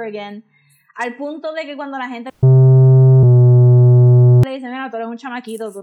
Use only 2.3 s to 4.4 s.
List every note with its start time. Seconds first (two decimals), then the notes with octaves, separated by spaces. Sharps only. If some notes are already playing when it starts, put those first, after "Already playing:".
2.43 C3
3.23 B2